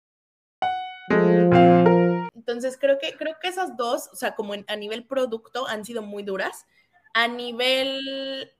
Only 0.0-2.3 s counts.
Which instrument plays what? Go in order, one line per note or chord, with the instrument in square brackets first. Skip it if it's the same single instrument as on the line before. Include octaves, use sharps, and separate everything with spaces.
[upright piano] F#5
[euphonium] F3 [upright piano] G#3 A3
[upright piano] A#2 C4 F5
A#4